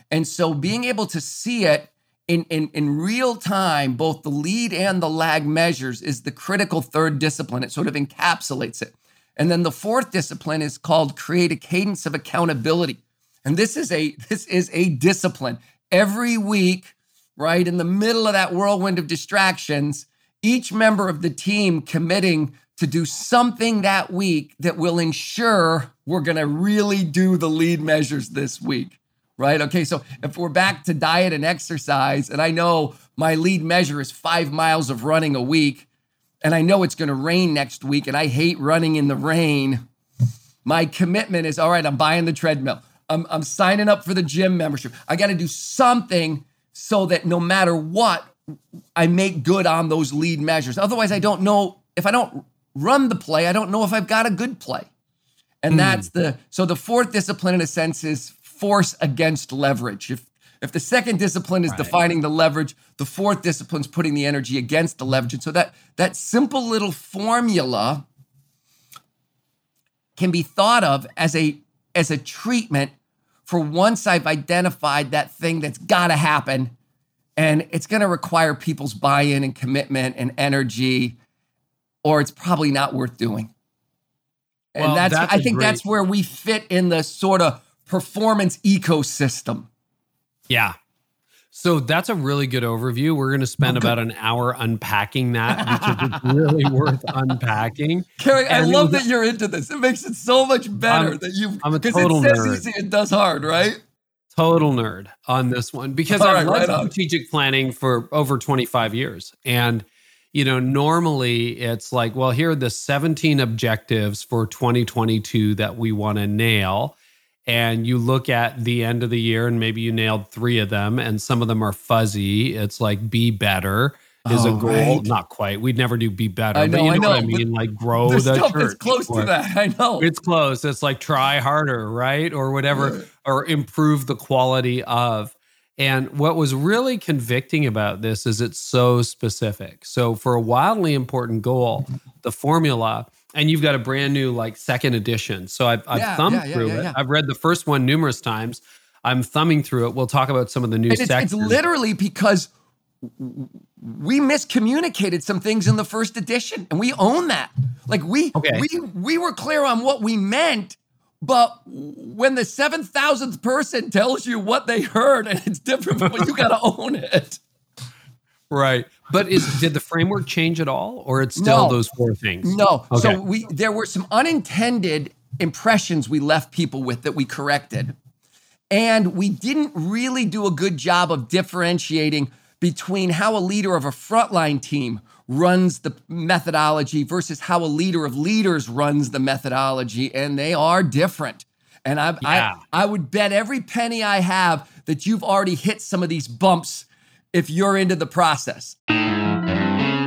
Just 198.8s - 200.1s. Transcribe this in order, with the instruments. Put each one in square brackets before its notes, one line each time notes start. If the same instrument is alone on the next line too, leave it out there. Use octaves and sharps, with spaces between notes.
[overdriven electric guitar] A2 [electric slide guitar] D#4
[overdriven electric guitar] G#2 [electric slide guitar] E4
[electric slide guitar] F3
[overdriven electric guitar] F#2 [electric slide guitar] E4
[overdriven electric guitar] G2
[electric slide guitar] C4
[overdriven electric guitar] C#3 [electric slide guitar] A3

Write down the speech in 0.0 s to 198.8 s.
And so being able to see it in, in, in real time, both the lead and the lag measures is the critical third discipline. It sort of encapsulates it. And then the fourth discipline is called create a cadence of accountability. And this is a this is a discipline. Every week, right in the middle of that whirlwind of distractions, each member of the team committing to do something that week that will ensure we're going to really do the lead measures this week. Right? Okay, so if we're back to diet and exercise, and I know my lead measure is five miles of running a week, and I know it's going to rain next week, and I hate running in the rain. My commitment is all right, I'm buying the treadmill. I'm, I'm signing up for the gym membership. I got to do something so that no matter what, I make good on those lead measures. Otherwise, I don't know if I don't run the play, I don't know if I've got a good play. And hmm. that's the so the fourth discipline in a sense is force against leverage. If if the second discipline is Right. defining the leverage, the fourth discipline is putting the energy against the leverage. And so that that simple little formula can be thought of as a as a treatment for once I've identified that thing that's got to happen and it's going to require people's buy-in and commitment and energy or it's probably not worth doing. And Well, that's, that's I think that's where we fit in the sort of performance ecosystem. Yeah. So that's a really good overview. We're going to spend about an hour unpacking that because it's really worth unpacking. Carey, I And love that you're into this. It makes it so much better I'm- that you I'm a because total it says nerd. easy, it does hard, right? Total nerd on this one because I've right, right on. strategic planning for over 25 years. And, you know, normally it's like, well, here are the 17 objectives for 2022 that we want to nail. And you look at the end of the year and maybe you nailed three of them and some of them are fuzzy. It's like be better is Oh, a goal. right. Not quite. We'd never do be better. I but know, I know, what I know, mean? Like grow the stuff church. that's close to that. I know. it's close. It's like try harder, right? Or whatever, Right. or improve the quality of. And what was really convicting about this is it's so specific. So for a wildly important goal, the formula, and you've got a brand new like second edition. So I've, I've Yeah, thumbed yeah, yeah, through it. I've read the first one numerous times. I'm thumbing through it. We'll talk about some of the new And it's, it's literally because we miscommunicated some things in the first edition and we own that like we Okay. we we were clear on what we meant but when the 7000th person tells you what they heard and it's different from what you got to own it right. But is did the framework change at all, or it's still No. those four things? no Okay. so we there were some unintended impressions we left people with that we corrected and we didn't really do a good job of differentiating between how a leader of a frontline team runs the methodology versus how a leader of leaders runs the methodology, and they are different. And I, Yeah. I, I would bet every penny I have that you've already hit some of these bumps if you're into the process.